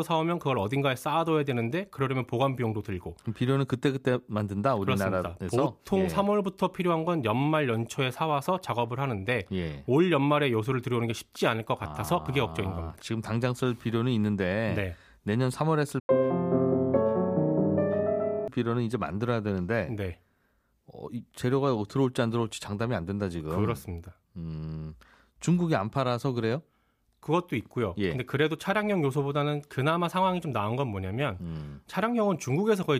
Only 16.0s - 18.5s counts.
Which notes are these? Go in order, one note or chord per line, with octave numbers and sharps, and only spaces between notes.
C3 C5
F3
C3
C3
A3 C#5
F#3
D#3
G2
G#3 D5
D#5
G#3
E5
G#3 E5